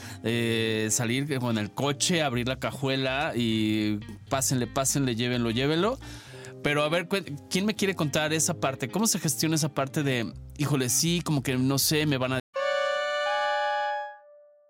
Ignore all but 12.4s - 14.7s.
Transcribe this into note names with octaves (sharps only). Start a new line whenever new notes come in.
C#5 D5 F#5
G#5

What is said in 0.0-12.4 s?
de salir con el coche, abrir la cajuela y pásenle, pásenle, llévenlo, llévenlo. Pero a ver, ¿quién me quiere contar esa parte? ¿Cómo se gestiona esa parte de, híjole, sí, como que no sé, me van a